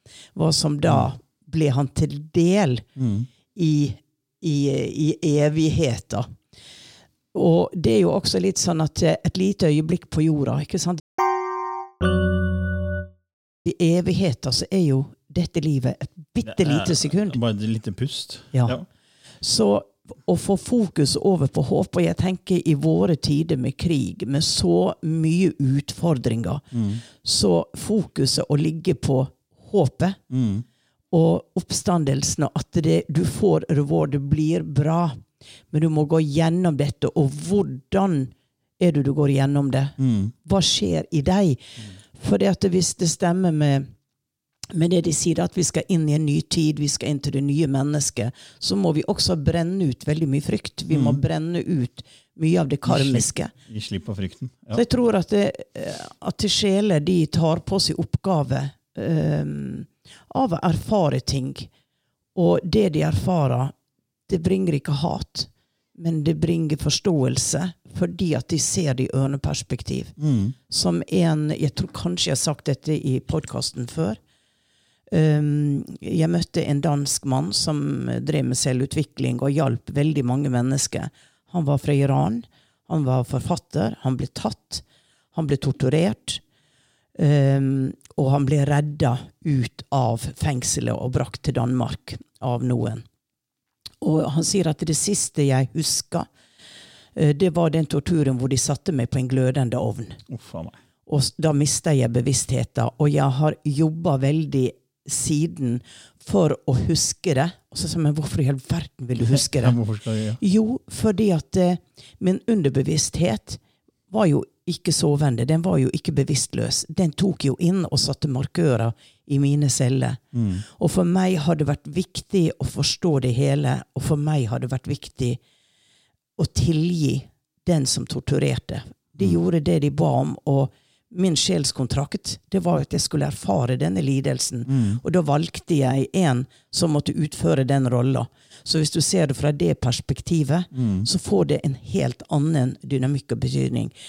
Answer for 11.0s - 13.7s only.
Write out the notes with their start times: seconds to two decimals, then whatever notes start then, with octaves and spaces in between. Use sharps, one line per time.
11.18 F#4 G5 A#5 C6 D6
12.01 F2 F#3 D5 F#6